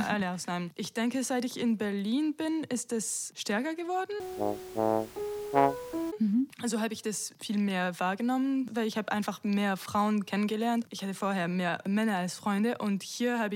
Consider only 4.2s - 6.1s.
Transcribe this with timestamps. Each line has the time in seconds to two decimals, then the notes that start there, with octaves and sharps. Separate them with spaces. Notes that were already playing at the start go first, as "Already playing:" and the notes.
Already playing: F#4
4.38 G#2
4.77 A2
5.16 G#4
5.54 C#3 B4
5.93 E4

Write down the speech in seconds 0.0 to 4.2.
Alle Ausnahmen. Ich denke, seit ich in Berlin bin, ist es stärker geworden.